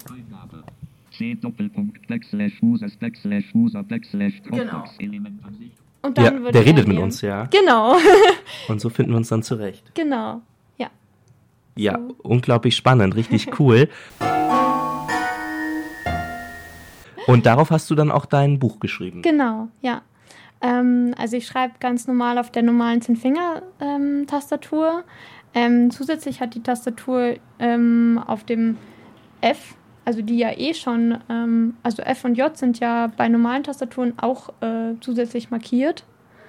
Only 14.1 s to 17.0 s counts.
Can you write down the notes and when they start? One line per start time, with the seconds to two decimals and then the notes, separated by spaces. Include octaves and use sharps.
14.21 D#3 D#4 F4 F5 F#5 E6
14.49 B3 C4 A5 C#6
15.08 D#4 A#4 B4 F#5 A6 A#6
16.06 E2 F5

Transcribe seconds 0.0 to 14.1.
Eingabe. Genau. Und dann Ja, der er redet mit uns, ja. Genau, Und so finden wir uns dann zurecht. genau. Ja, Ja, unglaublich spannend, richtig cool.